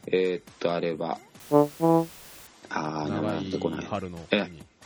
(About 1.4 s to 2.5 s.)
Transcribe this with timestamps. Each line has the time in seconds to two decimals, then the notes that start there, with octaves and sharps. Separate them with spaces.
1.52 D3
1.81 E3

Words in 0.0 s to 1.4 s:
えーっと、あれは、